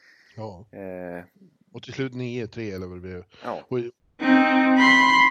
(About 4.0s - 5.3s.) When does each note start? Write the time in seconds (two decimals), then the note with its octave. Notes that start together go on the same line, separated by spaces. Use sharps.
4.21 C4 D#4
4.77 B5 C6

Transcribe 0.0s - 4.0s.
Ja. Eh, Och till slut 9-3 eller vad det blev. ja, Och,